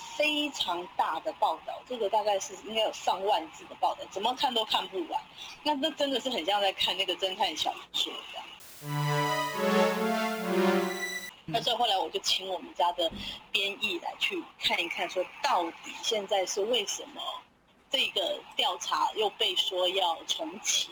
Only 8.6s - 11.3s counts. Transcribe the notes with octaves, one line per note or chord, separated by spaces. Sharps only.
D3 B5
D#5 B5
F#3 G#3 A4 C#5
A3 F5
F#3 G3 F4
B6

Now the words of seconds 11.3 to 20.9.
那所以后来我就请我们家的编译来去看一看，说到底现在是为什么这个调查又被说要重启？